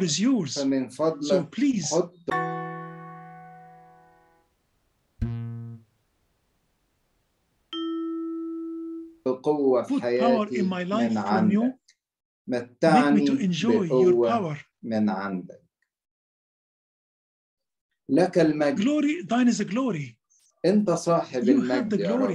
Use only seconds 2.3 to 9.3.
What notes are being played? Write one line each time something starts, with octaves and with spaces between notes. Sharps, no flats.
E3 F#4 C#6 A6
A#2
E4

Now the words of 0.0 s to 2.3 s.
is yours. فمن So فضلك please حط